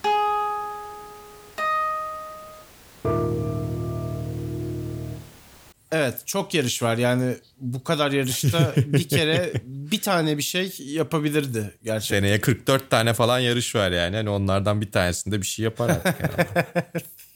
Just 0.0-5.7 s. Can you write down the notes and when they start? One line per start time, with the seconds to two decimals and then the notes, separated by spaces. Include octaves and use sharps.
0.04 G#4
1.58 D#5
3.04 D#1 G#2 F4 A#4 E5 D6